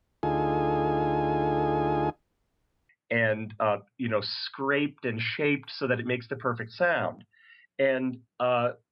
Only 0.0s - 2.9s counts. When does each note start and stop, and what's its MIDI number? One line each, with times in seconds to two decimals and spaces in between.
0.23 2.10 38
0.23 2.10 63
0.23 2.10 65
0.23 2.10 68
0.23 2.10 69
0.23 2.10 80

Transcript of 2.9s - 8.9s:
and uh, you know scraped and shaped so that it makes the perfect sound. And uh,